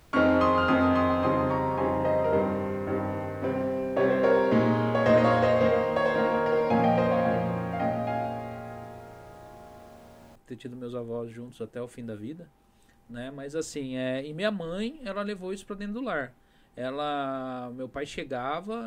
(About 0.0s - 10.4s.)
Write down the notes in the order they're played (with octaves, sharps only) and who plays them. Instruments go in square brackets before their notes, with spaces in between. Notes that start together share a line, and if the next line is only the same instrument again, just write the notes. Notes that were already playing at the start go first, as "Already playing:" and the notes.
[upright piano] F2 D#3 G#3 C4 D#4 C#6 F6
C6 D#6
F6
F2 D#3 G#3 C4 D#4 C6 D#6
C6 D#6
F2 C#3 G3 C4 D#4 C6 D#6
A#5 C#6
F2 C#3 G3 C4 D#4 G#5 C6
C5 D#5
A#4
G2 D#3 G3 C4 C5
G2 D#3 G3 C4
C3 G3 C4
C3 G3 C4 C#5
C5
A#4 C#5
A#2 G#3 D#4
C#5
A#2 G#3 D#4 C5 D#5
D#5
C#5 F5
C5 D#5
D#3 A#3 D#4 C5
C#5
C5
D#3 A#3 D#4 A#4
A#4
A#4
C5
A#2 F3 A#3 C#4 F5 G#5
D#5 G5
C5 D#5
C#5 F5
A#2 F3 A#3 C#4
F5
A#2 G#3 C#4 D#5 G5
F5 G#5